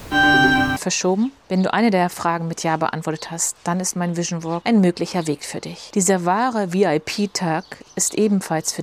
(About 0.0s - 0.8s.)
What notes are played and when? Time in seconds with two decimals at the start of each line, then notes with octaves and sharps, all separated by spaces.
0.12 D3 G5
0.23 D3
0.33 C3
0.44 C3
0.55 D3